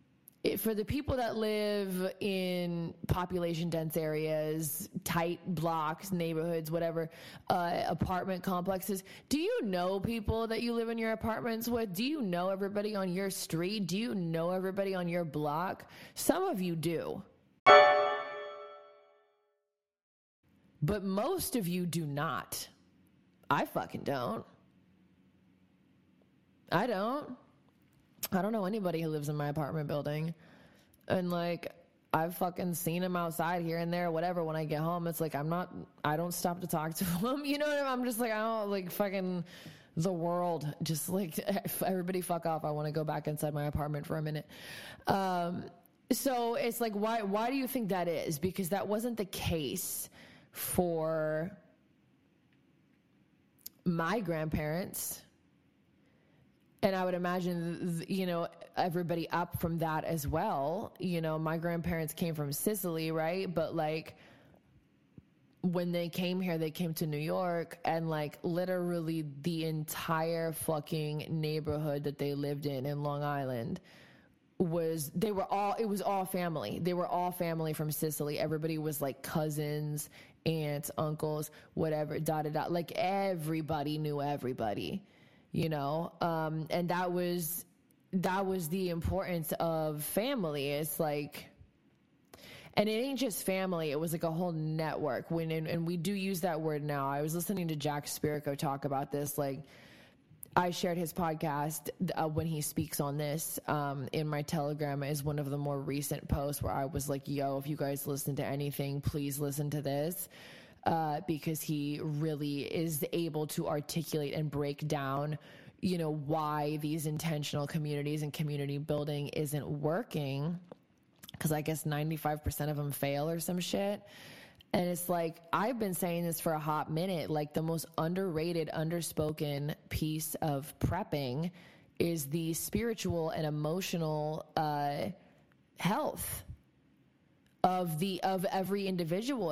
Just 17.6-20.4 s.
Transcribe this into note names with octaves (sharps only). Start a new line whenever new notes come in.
G#4 D5 E5 F#5 C#6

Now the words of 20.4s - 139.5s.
but most of you do not. I fucking don't. I don't. I don't know anybody who lives in my apartment building. And like, I've fucking seen him outside here and there, whatever. When I get home, it's like I'm not. I don't stop to talk to him. You know what I mean? I'm just like I don't like fucking the world. Just like everybody, fuck off. I want to go back inside my apartment for a minute. Um, so it's like why? Why do you think that is? Because that wasn't the case for my grandparents and I would imagine, you know, everybody up from that as well. You know, my grandparents came from Sicily, right? But like, when they came here, they came to New York, and like literally the entire fucking neighborhood that they lived in in Long Island was they were all it was all family they were all family from sicily everybody was like cousins aunts uncles whatever da da da like everybody knew everybody you know? Um and that was that was the importance of family. It's like and it ain't just family. It was like a whole network. When and, and we do use that word now. I was listening to Jack Spirko talk about this. Like I shared his podcast uh, when he speaks on this um, in my Telegram is one of the more recent posts where I was like, "Yo, if you guys listen to anything, please listen to this." Uh, because he really is able to articulate and break down, you know, why these intentional communities and community building isn't working. Because I guess 95% of them fail or some shit. And it's like, I've been saying this for a hot minute. Like, the most underrated, underspoken piece of prepping is the spiritual and emotional uh, health of the of every individual.